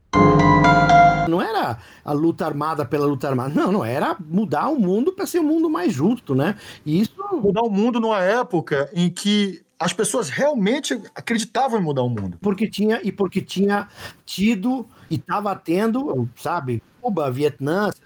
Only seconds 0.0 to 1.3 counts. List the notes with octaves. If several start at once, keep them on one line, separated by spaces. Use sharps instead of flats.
G#1 G2 D3 F3 G#3 C6
B5
F5
F5